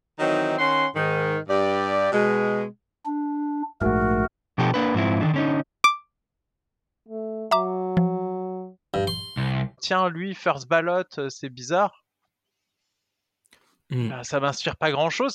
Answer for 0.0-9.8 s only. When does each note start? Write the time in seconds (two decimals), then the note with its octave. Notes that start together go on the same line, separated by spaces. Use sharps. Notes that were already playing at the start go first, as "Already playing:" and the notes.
0.19 D#3 E3 F#3 C4 D#4
0.58 D#3 C#4 F#5 C6
0.95 G#2 D#3
1.49 G2 G4 D5
2.12 B2 G#3
3.06 D4
3.82 A#1 G#2 A3 F#4 A#4
4.58 B2 F3 D4 G4 A4
4.74 A#3 D4 B4
4.94 G#2 F3 C4 E4
5.21 D3 D#3 F3 A3 D4
5.34 D3 C#4 D#4
5.84 D6
7.09 A3
7.51 F#3 E5 A#5 D6
7.97 F3
8.94 G2
9.07 C6
9.37 C2